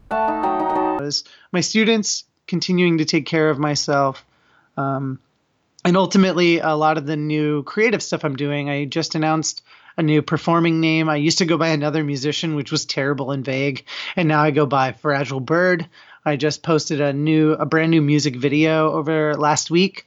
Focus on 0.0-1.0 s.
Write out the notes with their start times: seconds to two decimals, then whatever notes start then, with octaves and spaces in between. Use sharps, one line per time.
0.11 A3 F#5 A5
0.28 D#4
0.43 F#3 G5 A#5
0.59 D#4
0.70 A#5
0.75 F#3 A5 C6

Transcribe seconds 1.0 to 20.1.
Is my students continuing to take care of myself. Um, and ultimately a lot of the new creative stuff i'm doing i just announced a new performing name. I used to go by another musician which was terrible and vague and now i go by fragile bird. I just posted a new a brand new music video over last week.